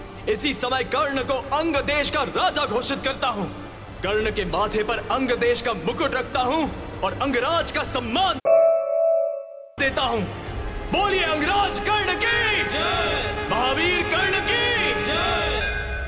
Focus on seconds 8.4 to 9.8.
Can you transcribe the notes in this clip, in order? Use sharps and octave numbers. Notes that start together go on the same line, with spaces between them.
C#5 D5 E5